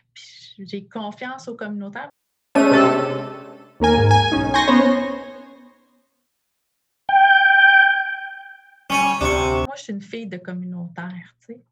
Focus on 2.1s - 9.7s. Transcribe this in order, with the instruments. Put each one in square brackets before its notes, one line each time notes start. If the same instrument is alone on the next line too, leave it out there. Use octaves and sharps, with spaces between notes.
[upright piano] G#3 C#4 D4 [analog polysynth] A3 D#7
[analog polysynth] C3 A4
[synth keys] D#2 A#3 A#4 G#5
G#2
G#5
B1 C#4 D#4
G#5 C6 C#6 G6 A#6
B3 C#4 C5 C#5
[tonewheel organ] G5
[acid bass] G3 [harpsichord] C#4 C#5 G#5
[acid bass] D2 [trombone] C3 [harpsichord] D4 C#6